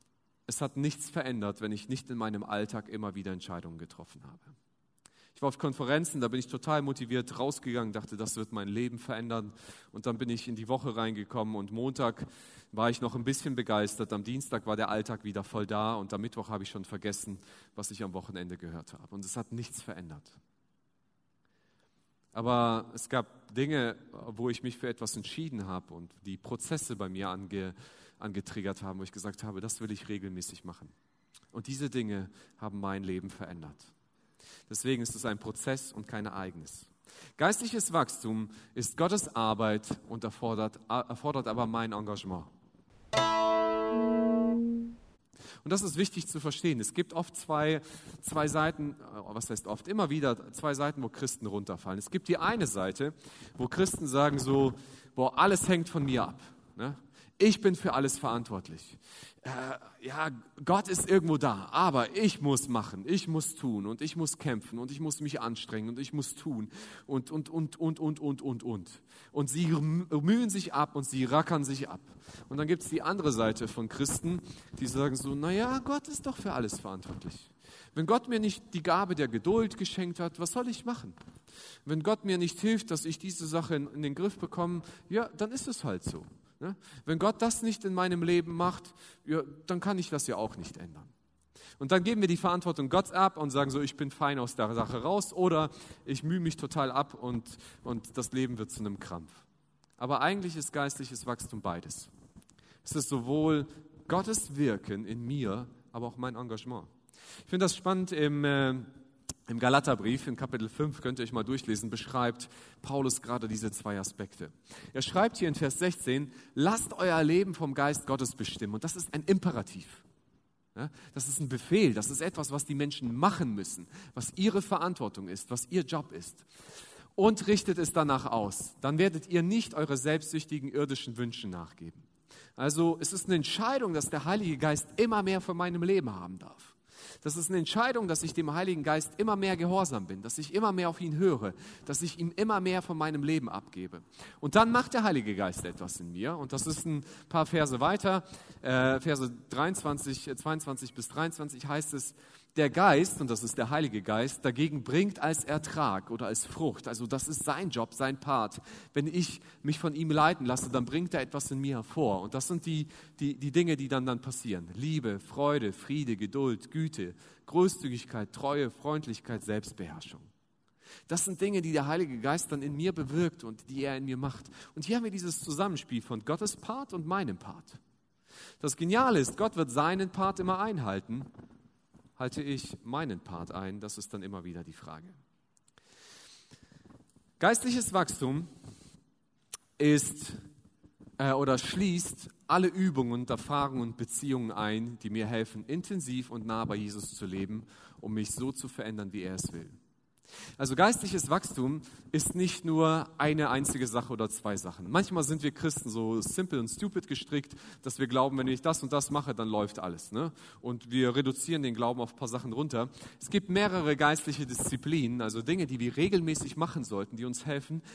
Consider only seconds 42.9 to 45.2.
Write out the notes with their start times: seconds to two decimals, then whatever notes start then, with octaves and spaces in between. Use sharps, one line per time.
43.13 A3 E4
43.93 A#3